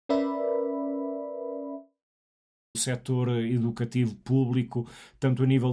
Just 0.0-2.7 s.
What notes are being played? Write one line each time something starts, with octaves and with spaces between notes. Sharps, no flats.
C#4 A#4 B4 D5 E5 B5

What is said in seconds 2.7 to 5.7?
setor educativo público, tanto a nível